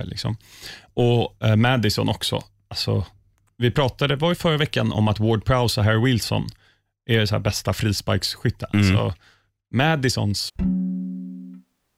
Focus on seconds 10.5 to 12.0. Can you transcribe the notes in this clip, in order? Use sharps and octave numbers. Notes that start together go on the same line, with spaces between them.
F#3 C4